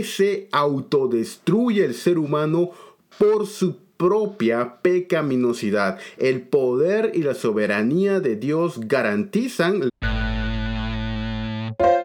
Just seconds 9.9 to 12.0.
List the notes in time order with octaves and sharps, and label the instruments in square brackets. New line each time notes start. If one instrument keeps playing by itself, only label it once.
[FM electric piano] G1 F#6 [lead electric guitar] A2
[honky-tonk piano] F4 C5 [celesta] C#5 F5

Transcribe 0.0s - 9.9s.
se autodestruya el ser humano por su propia pecaminosidad. El poder y la soberanía de Dios garantizan